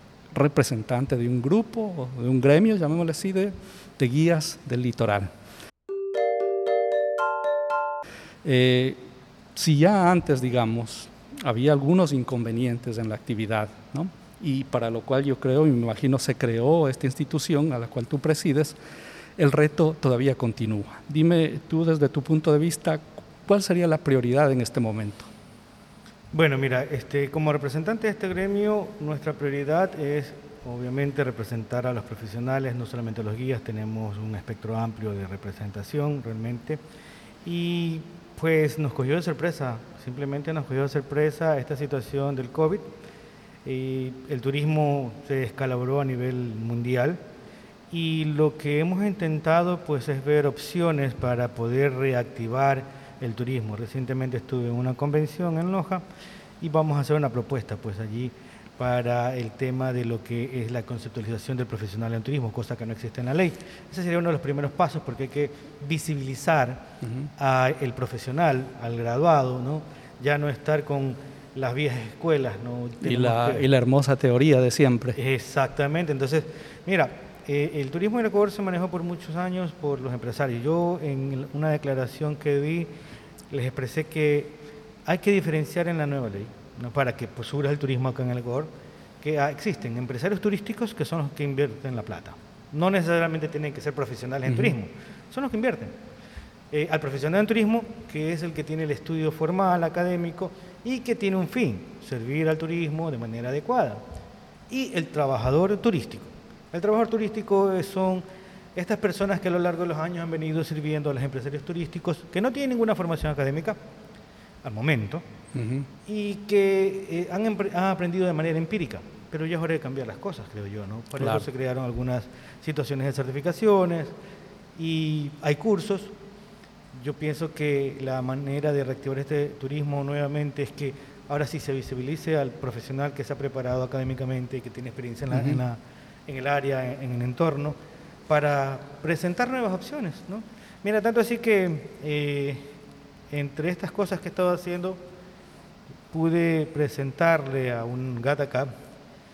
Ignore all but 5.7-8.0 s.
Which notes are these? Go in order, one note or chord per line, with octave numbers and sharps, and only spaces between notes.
G4
A#4 D5 F5
G4
A#4 D5 F5
D5
A5 C6 F6
D5
A5 C6 F6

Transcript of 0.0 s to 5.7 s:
representante de un grupo, de un gremio, llamémosle así, de, guías del litoral.